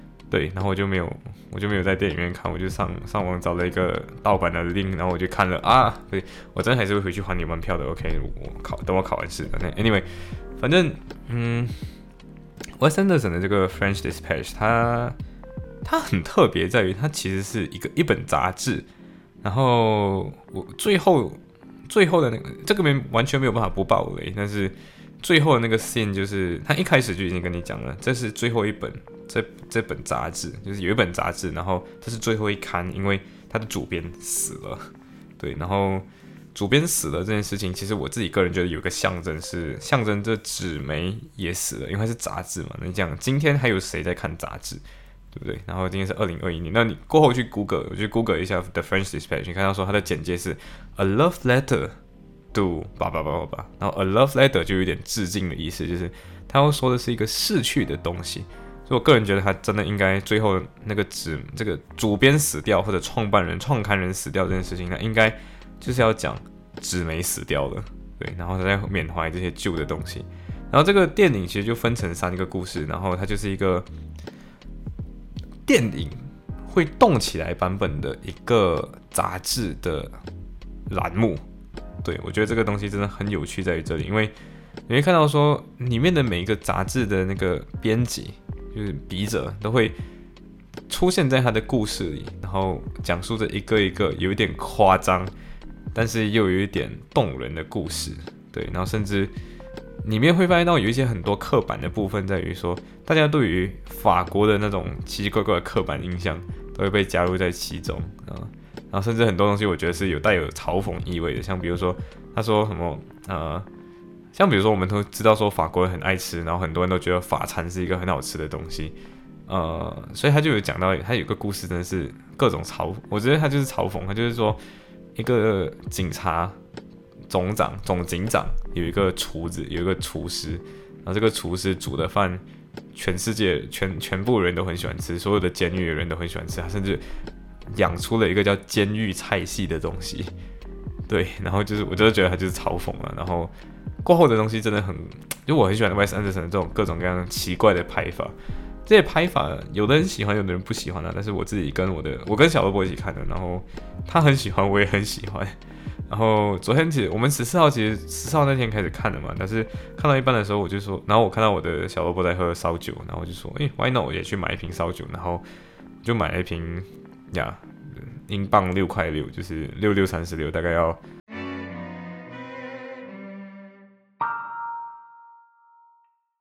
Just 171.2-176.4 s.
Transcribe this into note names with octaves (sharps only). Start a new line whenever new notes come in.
F#2 A3 C#4 F#4 B4 D5
F3 B3 D#4
B2 C4 B4
G3
A#5 D6 E6 F6 G6